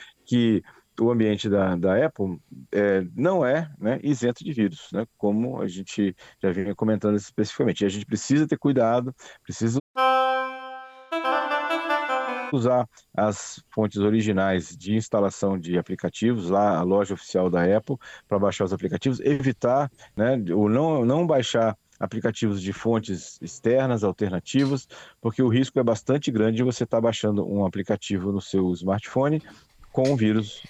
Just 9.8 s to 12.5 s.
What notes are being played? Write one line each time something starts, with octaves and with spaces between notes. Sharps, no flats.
C4
E4
C4
D4
D4
E4
D4
C4
B3